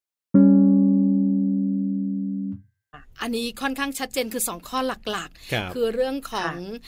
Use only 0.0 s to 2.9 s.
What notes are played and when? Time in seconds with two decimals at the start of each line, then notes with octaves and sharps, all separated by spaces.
0.34 G3 C#4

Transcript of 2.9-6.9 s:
อันนี้ค่อนข้างชัดเจนคือสองข้อหลักๆคือเรื่องของ